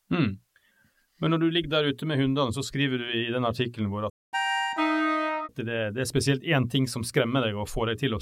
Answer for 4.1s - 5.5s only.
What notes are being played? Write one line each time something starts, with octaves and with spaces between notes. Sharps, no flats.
G5 A#5
D#4 E5